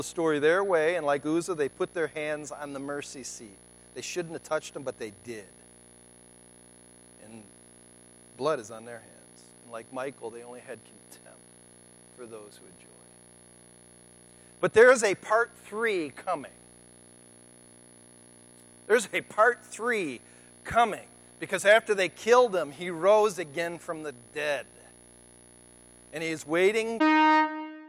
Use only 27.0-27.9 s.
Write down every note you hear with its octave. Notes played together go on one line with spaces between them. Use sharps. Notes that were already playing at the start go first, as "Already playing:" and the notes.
Already playing: D#4